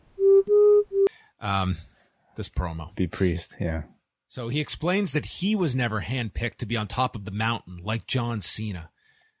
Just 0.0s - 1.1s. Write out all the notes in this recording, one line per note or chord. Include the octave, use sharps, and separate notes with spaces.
G4
G#4
G4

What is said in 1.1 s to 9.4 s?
Um, this promo, be priest, yeah. So he explains that he was never handpicked to be on top of the mountain like John Cena,